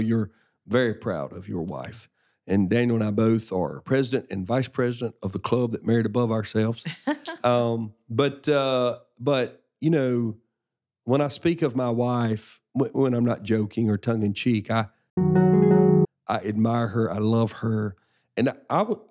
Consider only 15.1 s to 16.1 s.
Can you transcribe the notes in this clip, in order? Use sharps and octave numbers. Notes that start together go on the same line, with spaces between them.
F#2 D#3 F#3 F#4
F#3 F#4
G#3 G#4
G#4
F#3 F#4
D#3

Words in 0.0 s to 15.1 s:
you're very proud of your wife. And Daniel and I both are president and vice president of the club that married above ourselves. um, but uh, but you know, when I speak of my wife, when, I'm not joking or tongue in cheek, I